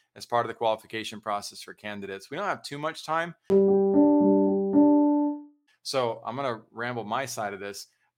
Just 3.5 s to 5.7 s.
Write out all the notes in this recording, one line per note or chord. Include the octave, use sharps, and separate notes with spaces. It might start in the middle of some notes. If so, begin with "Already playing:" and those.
Already playing: G3
G4
D4
G3
G4
D4